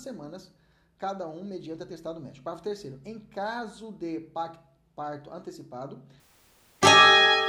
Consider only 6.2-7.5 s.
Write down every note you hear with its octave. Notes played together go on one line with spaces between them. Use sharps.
G4 A4 D#5 G#5